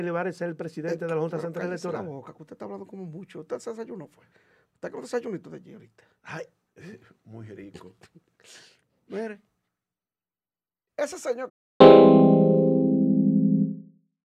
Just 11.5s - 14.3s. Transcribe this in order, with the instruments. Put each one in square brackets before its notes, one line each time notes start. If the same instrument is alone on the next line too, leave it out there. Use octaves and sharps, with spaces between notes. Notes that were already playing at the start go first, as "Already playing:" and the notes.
[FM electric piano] E3 G3 G#3 C4